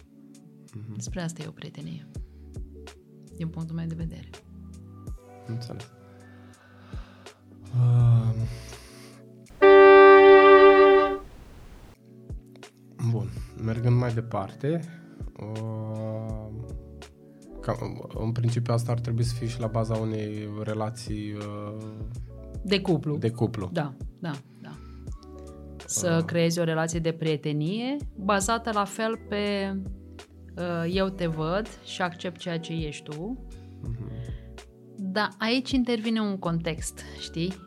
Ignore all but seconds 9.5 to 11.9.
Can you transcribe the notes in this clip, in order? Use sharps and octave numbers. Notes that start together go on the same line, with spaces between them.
D4 G4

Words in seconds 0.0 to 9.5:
Mm-hmm. Despre asta e o prietenie din punctul meu de vedere. Înțeles. Uh,